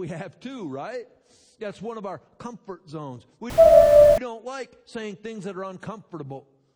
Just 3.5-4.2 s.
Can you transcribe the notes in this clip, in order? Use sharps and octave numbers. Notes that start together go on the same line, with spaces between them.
E5
D#5
D5